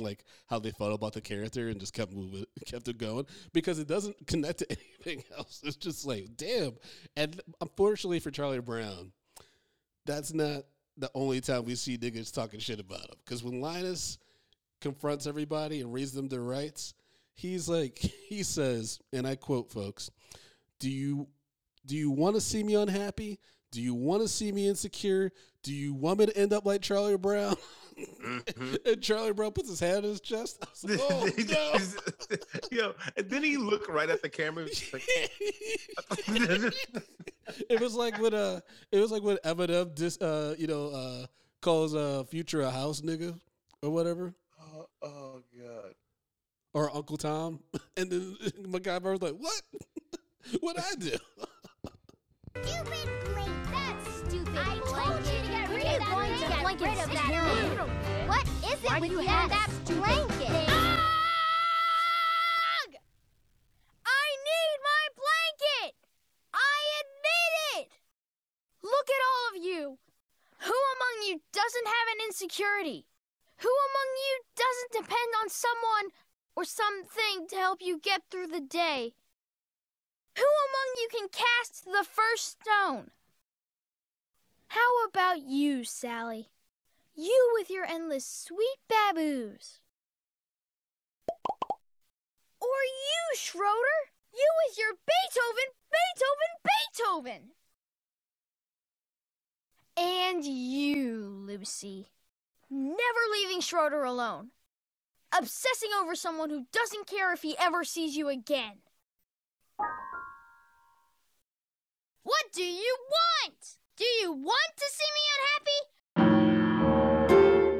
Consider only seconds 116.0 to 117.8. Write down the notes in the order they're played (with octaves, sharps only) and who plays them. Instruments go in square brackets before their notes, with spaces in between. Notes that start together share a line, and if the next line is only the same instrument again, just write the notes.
[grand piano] F2 A2 D#3
[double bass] D#2
[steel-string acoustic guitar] F4 G4 A4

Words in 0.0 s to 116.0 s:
like how they felt about the character and just kept moving, kept it going because it doesn't connect to anything else. It's just like damn. And unfortunately for Charlie Brown, that's not the only time we see niggas talking shit about him. Because when Linus confronts everybody and reads them their rights, he's like he says, and I quote, folks, "Do you do you want to see me unhappy? Do you want to see me insecure? Do you want me to end up like Charlie Brown? and Charlie Brown puts his hand on his chest. I was like, oh, no. Yo, and then he looked right at the camera. like, it was like when uh, it was like when Eminem dis, uh, you know, uh, calls uh, Future a house nigga or whatever, oh, oh god. or Uncle Tom, and then MacGyver was like, "What? what I do?" Stupid blanket. That's stupid I blanket. told you to get rid of that We're going to blanket. get rid of that blanket. What is it Why with you you have and that stupid blanket? thing? I need my blanket! I admit it! Look at all of you! Who among you doesn't have an insecurity? Who among you doesn't depend on someone or something to help you get through the day? Who among you can cast the first stone? How about you, Sally? You with your endless sweet baboos. Or you, Schroeder? You with your Beethoven, Beethoven, Beethoven! And you, Lucy. Never leaving Schroeder alone. Obsessing over someone who doesn't care if he ever sees you again. What do you want? Do you want to see me unhappy?